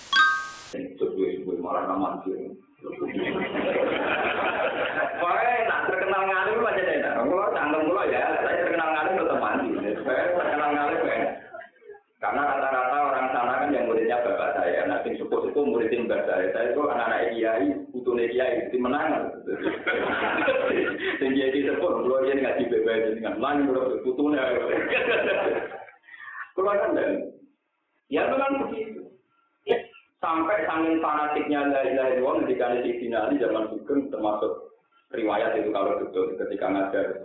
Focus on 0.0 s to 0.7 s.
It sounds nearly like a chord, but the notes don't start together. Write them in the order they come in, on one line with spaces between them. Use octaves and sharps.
C#6 G6 D#6